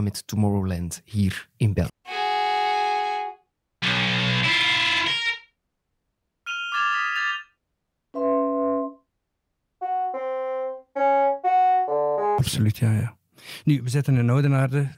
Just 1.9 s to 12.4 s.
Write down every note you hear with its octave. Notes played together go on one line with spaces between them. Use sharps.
F#4 G#4
B1
E4 F4
A#4
F6 D#7 F7 G7
D6 F6 G#6 A6 E7 G7
D#6 B6
G6 A6 F7
C#4 B4 E5 C6
F#4
C4
C#4
F#4
D3
G#3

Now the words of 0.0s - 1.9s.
met Tomorrowland hier in België.